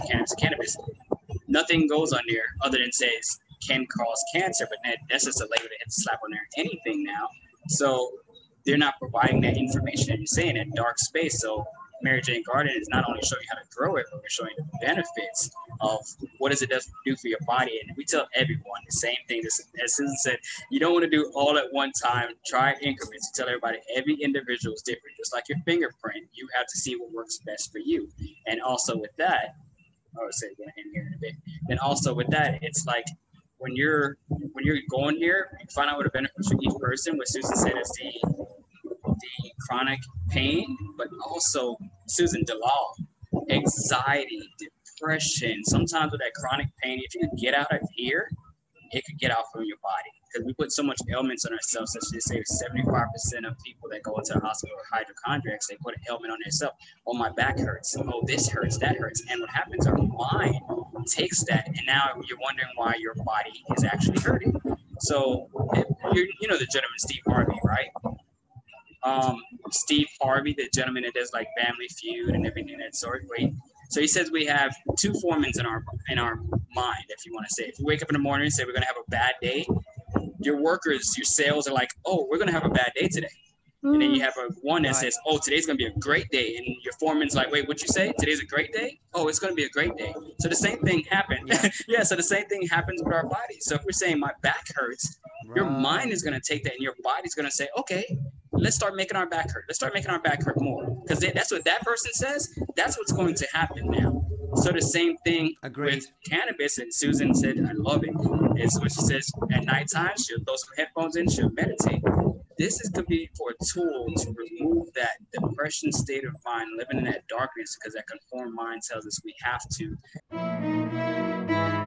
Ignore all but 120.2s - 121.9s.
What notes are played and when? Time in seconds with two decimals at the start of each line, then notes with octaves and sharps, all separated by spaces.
120.32 A#2 F3 A3 E4
120.62 D#4
120.90 B2 F#3 A#3 E4
121.48 G#2 E3 G#3 E4